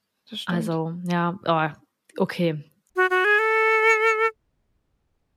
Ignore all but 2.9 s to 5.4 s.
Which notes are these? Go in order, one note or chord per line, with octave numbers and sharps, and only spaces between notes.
F#4
F#4
G#4
A4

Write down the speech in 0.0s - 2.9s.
Das stimmt. Also, ja, oh, okay.